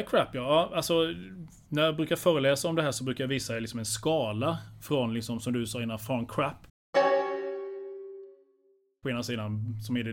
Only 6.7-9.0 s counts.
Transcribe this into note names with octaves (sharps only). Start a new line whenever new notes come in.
C#4 F#4 G4 C#5 G#5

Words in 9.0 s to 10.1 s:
på ena sidan, som är det